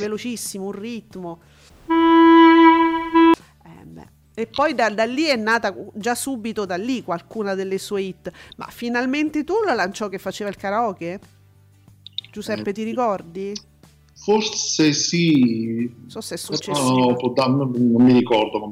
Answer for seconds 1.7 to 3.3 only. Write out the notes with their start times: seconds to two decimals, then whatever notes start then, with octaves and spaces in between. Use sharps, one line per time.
1.90 E4
3.14 E4